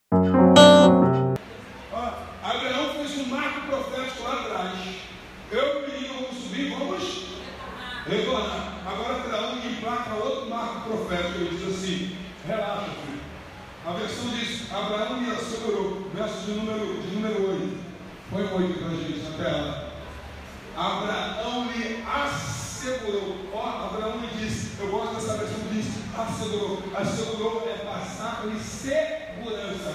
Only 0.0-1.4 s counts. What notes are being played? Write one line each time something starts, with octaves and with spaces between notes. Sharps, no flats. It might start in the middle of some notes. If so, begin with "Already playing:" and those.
F#2
F#3 C4
F#2 D4
F#3 C4
C3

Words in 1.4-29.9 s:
Abraão fez um marco profético lá atrás. Eu e o vamos subir, vamos retornar. Agora Abraão emplaca outro marco profético. Ele diz assim: relaxa, filho. A versão diz: Abraão lhe assegurou. Verso de número, de número 8. Põe 8 para a gente na tela. Abraão lhe assegurou. Ó, Abraão lhe disse, eu gosto dessa versão que diz assegurou. Assegurou é passar em segurança.